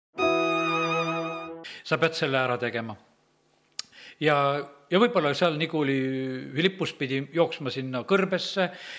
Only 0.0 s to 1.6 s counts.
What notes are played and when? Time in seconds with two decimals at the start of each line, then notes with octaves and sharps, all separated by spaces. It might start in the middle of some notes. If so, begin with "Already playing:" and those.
0.18 E3 E4 F#4 D#6